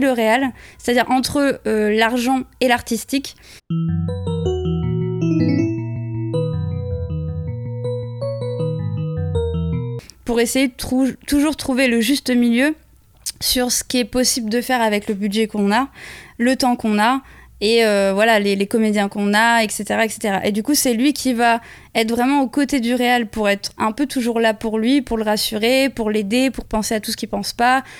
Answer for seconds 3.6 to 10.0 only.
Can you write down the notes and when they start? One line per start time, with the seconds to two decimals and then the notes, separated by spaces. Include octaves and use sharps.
3.70 E3
3.88 F#2
4.08 F#2 B4
4.27 E3 A#4
4.45 E2 F#4
4.65 E3
4.83 A#2
5.01 A#2
5.21 E3 E4
5.31 D#4
5.39 G#2 B3
5.49 C#4
5.58 A#2 E4
5.78 A#2
5.96 A#2
6.14 A#2
6.34 D#3 B4
6.53 F#2
6.71 B2
6.91 E2
7.10 D#3
7.28 F#2
7.47 A#2
7.66 A#2
7.84 A#2 B4
8.03 A#2
8.21 A#2 C#5
8.41 A#2 B4
8.59 D#3 B4
8.79 G#2
8.97 D#3
9.17 F#2
9.35 E2 A#4
9.54 E3
9.73 B2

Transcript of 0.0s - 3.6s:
le réel, c'est-à-dire entre euh, l'argent et l'artistique,